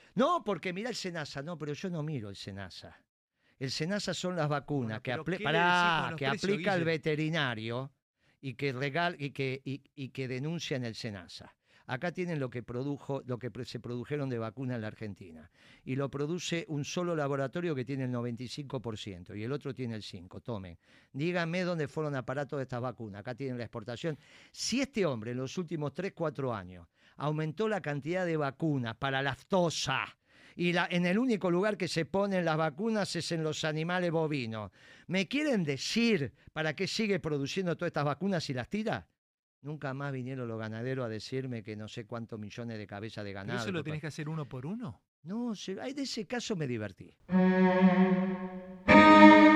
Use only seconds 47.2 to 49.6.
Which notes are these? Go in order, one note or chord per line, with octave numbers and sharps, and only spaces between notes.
F#3
G#3 D#4